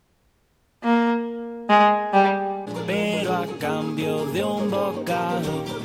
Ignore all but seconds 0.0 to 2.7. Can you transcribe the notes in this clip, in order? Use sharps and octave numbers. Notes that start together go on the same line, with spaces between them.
A#3
G#3
G3